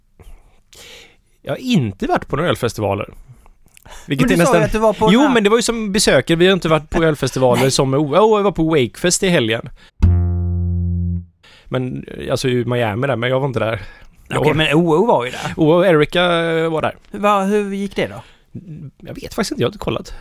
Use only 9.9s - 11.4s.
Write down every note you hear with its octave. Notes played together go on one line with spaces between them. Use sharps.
F2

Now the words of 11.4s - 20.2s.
Men, eh, alltså i Miami där, men jag var inte där. Okej, Jag- men OO var ju där. Och Erika eh, var där. Va, hur gick det då? Jag vet faktiskt inte, jag har inte kollat.